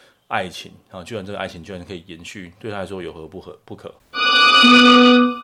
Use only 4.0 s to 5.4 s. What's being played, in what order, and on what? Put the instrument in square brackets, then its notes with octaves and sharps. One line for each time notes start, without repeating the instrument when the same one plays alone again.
[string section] D6 D#6 F#6
[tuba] B3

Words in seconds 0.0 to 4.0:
爱情，啊，居然这个爱情居然可以延续，对她来说有何不可不可？